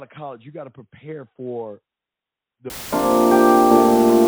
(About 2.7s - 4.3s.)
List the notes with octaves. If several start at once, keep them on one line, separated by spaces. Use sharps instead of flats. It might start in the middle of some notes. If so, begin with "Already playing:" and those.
C3 F3 A#3 D4 F4
G4
A#2 A3 D4
F4